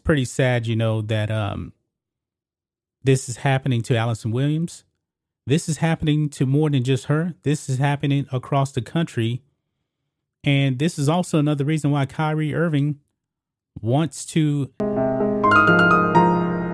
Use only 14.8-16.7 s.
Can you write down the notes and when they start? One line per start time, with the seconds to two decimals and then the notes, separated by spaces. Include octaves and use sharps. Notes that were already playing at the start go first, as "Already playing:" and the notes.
Already playing: C3 G#3
14.96 C3
15.20 G#3
15.43 G#2 C6
15.51 F6
15.55 D#6
15.67 F3 G#3 F6
15.79 F6
15.91 G#2 D#6
16.14 F3 G#3 A#5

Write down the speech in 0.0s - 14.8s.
pretty sad, you know, that um, this is happening to Allison Williams. This is happening to more than just her. This is happening across the country. And this is also another reason why Kyrie Irving wants to